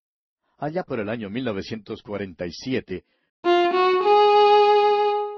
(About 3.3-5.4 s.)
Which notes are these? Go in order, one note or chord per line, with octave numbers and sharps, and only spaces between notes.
F4
F#4
G#4